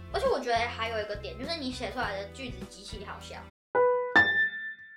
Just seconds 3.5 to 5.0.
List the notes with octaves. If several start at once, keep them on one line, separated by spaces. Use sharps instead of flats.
B4
A6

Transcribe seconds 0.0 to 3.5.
而且我觉得还有一个点，就是你写出来的句子极其好笑。